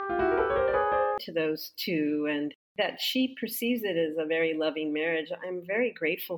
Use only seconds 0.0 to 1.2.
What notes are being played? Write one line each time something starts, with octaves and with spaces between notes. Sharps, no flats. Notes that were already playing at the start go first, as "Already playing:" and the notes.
Already playing: G4
F4
E4 F#4
A#4
A4 B4
C#5
A#4 C5
D5
G#4 B4 C#5
C5 D5